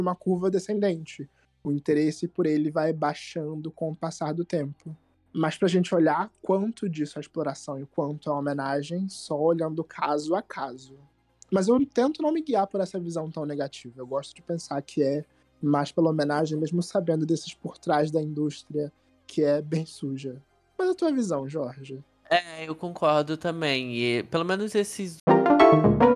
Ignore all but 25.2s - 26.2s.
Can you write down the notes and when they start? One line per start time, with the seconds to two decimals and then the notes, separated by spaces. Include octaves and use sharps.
25.27 E3 G3 C4 F4 G4 A#4
25.46 D4 F4
25.60 E4 F4 G4 A4 E5 C#6
25.72 D#3
25.84 D2 A#2 G#3
26.00 A#3 B3 C#4 A#4 B4